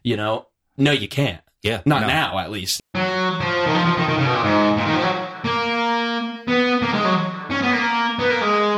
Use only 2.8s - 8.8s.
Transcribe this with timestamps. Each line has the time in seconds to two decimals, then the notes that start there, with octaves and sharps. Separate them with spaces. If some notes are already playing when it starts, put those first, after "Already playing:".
2.95 F#3
3.40 F3
3.67 D#3
3.75 F3
3.86 F3
3.97 D#3
4.09 D#3
4.18 C#3
4.26 B2
4.34 A#2
4.43 G#2
4.77 A#2
4.86 D#3
4.94 F3
5.03 F#3
5.45 A#3
6.48 B3
6.82 A#3
6.93 G#3
7.05 F#3
7.50 C#4
7.62 B3
7.73 A#3
8.19 B3
8.30 A#3
8.41 G#3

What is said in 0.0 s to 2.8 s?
You know, no, you can't. Yeah. Not No. now, at least.